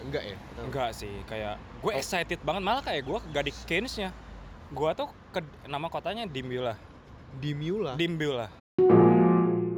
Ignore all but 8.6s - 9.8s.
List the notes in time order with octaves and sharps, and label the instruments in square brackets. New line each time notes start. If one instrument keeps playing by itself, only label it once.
[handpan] F#4
[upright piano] A#2 F3 G#3 [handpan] F4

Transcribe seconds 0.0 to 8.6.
Enggak ya? Atau- enggak sih kayak gue Oh. excited banget. Malah kayak gue gak di Cairns-nya gue tuh ke nama kotanya Dimbula Dimula Dimbula